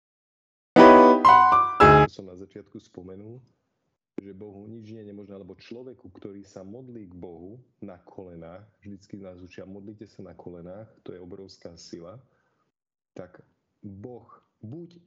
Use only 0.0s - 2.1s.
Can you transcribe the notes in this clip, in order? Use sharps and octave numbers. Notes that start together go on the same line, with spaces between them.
B3 D#4 E4 G4 B4 C#5
F#5 B5 C6
D6
D2 D#4 G#4 G#5 E6